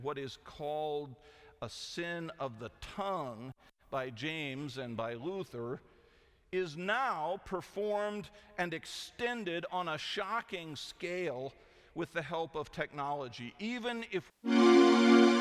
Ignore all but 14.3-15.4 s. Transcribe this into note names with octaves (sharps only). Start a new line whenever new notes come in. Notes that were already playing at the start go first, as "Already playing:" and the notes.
A#3 C#4 F4 F#5 C6 D6